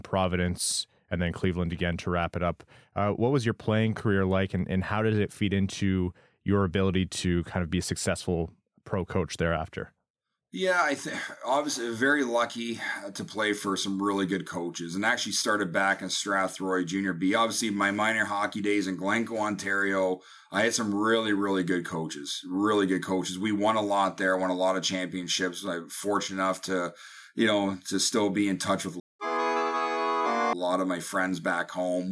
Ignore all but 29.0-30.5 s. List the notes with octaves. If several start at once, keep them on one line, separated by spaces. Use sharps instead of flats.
B3 E4 G#4 C6 D6
C#6 D#6
D6 E6
E6
B3 E4 G#4 C#6 D#6
A#3 D4 F#4 C6 D6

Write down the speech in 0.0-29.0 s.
Providence, and then Cleveland again to wrap it up. Uh, what was your playing career like, and, and how did it feed into your ability to kind of be a successful pro coach thereafter? Yeah, I think obviously very lucky uh, to play for some really good coaches and actually started back in Strathroy Junior B. Obviously, my minor hockey days in Glencoe, Ontario, I had some really, really good coaches, really good coaches. We won a lot there, won a lot of championships. I'm fortunate enough to, you know, to still be in touch with a